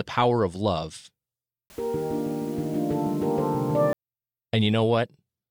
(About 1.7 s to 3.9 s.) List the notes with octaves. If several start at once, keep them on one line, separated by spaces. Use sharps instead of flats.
A#3 G4 A#4
D#3 D#4 G4
A#3 D4 F4
D#3
A3
F4
D#3 D#4 G4
A3 D4 F4
D3 F4 A4
G3
A#3 G4 A#4
D3 A4 C5
C3
D#3
D5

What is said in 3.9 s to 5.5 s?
And you know what?